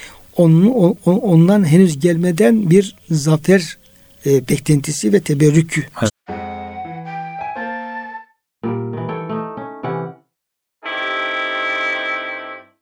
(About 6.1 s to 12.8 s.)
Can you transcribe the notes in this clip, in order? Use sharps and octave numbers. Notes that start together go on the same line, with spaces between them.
F2 G#3 F#5
E3
G5
E5 G#5
A#3 C5 A5
A#2 G3 A#4
D#3 E3
A4 C#5 G5
A3 D#4
C#4
C3 E3 C#4 F#5
G2 C4 D#4 E4 G4 A4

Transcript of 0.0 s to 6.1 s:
onun, o- o- ondan henüz gelmeden bir zafer e, beklentisi ve teberrük Evet.